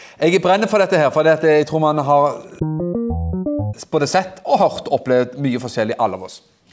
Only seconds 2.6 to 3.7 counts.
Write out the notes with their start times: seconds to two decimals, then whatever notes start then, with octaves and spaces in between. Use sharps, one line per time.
2.61 D#3
2.80 F3
2.95 A#3
3.10 E2
3.33 F#3
3.46 D4
3.59 G#2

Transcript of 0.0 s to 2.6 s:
Jeg brenner for dette her, for jeg tror man har